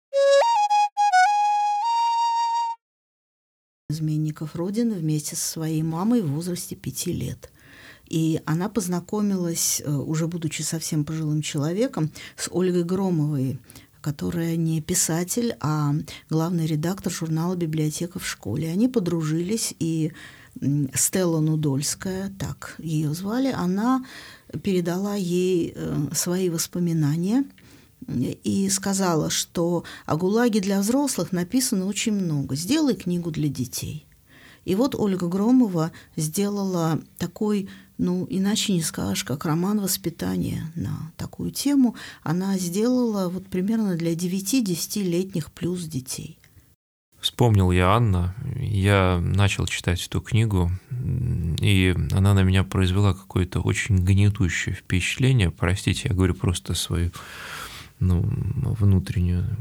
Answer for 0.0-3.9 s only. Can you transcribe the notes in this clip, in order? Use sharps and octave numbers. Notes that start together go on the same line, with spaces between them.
C#5
A#5
G#5
G#5
G#5
F#5
G#5
A#5